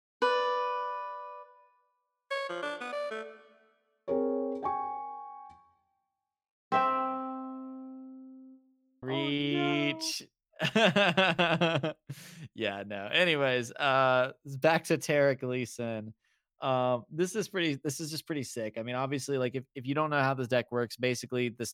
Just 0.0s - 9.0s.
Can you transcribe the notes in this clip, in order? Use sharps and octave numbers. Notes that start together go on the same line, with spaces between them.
B4 D5
C#5
F3
D4
B3
D5
A3
C4 G#4 A#4 C#5
G5 G#5 C#6
C4 E5 G5